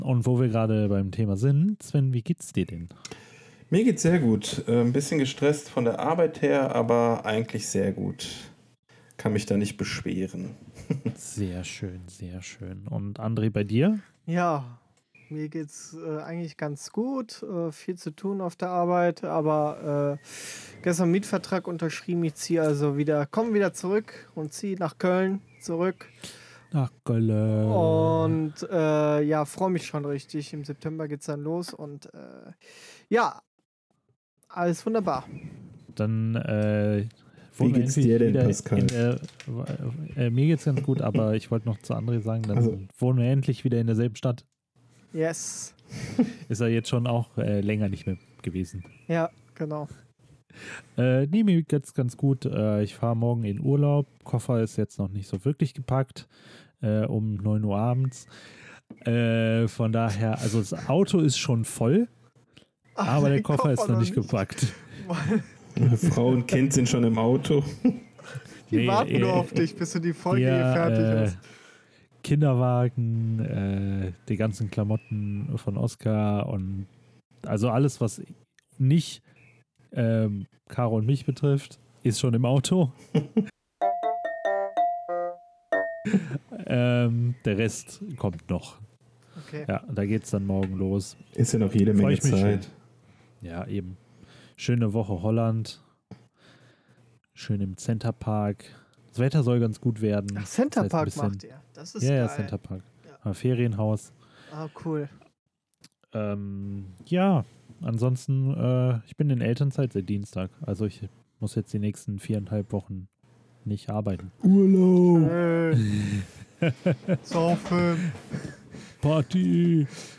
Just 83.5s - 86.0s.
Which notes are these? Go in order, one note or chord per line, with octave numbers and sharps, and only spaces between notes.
G3 F5
A3 F5
E5
G3 E5
F5
F3
G2 E5